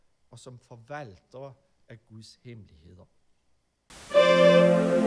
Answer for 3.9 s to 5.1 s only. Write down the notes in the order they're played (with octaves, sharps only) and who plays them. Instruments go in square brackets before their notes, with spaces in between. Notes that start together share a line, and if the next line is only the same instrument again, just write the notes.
[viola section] F3 A3 C4 C5 D5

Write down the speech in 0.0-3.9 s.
og som forvaltere af Guds hemmeligheder.